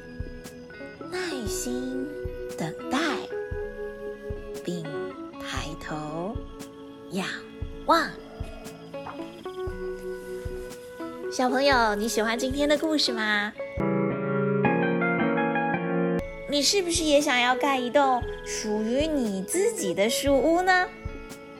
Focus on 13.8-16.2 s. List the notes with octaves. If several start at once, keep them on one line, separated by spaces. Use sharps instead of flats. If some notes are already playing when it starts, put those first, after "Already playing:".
Already playing: C#3 E3 G3 C#4
C#3 G3 C#4
F3 A#3 C#4 G#5
G5
F5
E3 A#3 C#4 G5
G#5
G#5
F3 A#3 C#4 G5